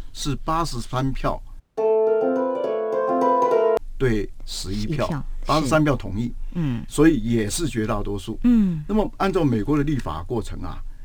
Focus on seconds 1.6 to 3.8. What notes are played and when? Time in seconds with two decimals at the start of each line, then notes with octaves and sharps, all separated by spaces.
1.77 A3 A4
2.07 A#4
2.21 C4 F4
2.36 B4
2.55 D5
2.64 A3 C#5
2.92 C5
3.07 C4 F4
3.21 B4
3.42 B4
3.51 A3 A#4